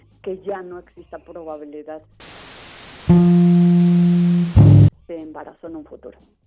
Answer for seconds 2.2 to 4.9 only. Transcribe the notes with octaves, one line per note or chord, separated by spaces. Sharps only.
F3
G#2 D3 F3